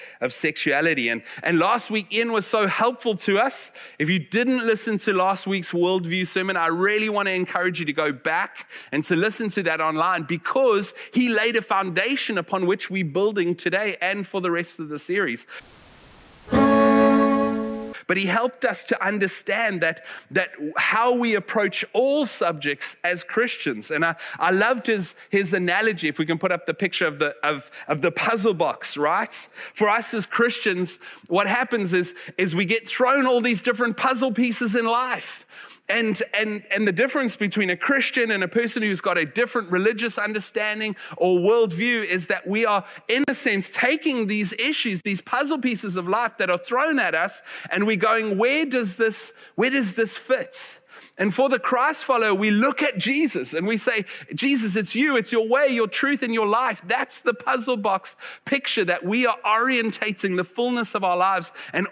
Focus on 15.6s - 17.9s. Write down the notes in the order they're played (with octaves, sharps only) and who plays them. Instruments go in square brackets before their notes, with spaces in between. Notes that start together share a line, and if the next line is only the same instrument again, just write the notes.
[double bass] A3 C#4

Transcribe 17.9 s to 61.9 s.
But he helped us to understand that, that how we approach all subjects as Christians. And I, I loved his, his analogy, if we can put up the picture of the, of, of the puzzle box, right? For us as Christians, what happens is, is we get thrown all these different puzzle pieces in life. And, and, and the difference between a Christian and a person who's got a different religious understanding or worldview is that we are, in a sense, taking these issues, these puzzle pieces of life that are thrown at us, and we're going, where does this, where does this fit? And for the Christ follower, we look at Jesus and we say, Jesus, it's you, it's your way, your truth, and your life. That's the puzzle box picture that we are orientating the fullness of our lives and